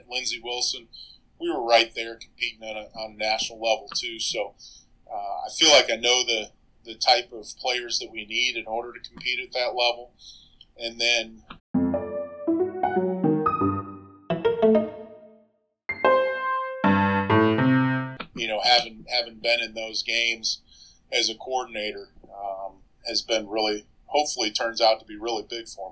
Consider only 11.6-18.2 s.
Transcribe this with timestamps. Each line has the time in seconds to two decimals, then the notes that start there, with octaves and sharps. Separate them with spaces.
11.74 F2
11.94 D5
12.47 E4
12.59 F#4
12.83 F#5
12.96 F#3
13.24 D#3
13.46 D#6
13.61 G2
14.30 E3
14.45 A#4
14.63 A3
14.75 D#4
15.89 C7
16.05 C5
16.84 G2
17.30 A2
17.58 C3